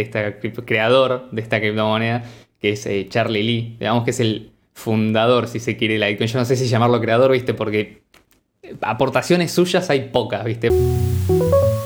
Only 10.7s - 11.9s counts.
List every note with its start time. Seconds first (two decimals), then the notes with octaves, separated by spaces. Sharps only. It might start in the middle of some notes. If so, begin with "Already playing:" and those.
Already playing: E2 F#4
10.79 B2
10.96 F#2
11.12 F#2
11.29 E3 F#4
11.41 B4
11.47 F#2
11.52 C#5
11.62 A2 C#5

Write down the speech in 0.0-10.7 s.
esta criptomoneda, que es eh, Charlie Lee. Digamos que es el fundador, si se quiere, de Litecoin. Yo no sé si llamarlo creador, ¿viste? Porque aportaciones suyas hay pocas, ¿viste?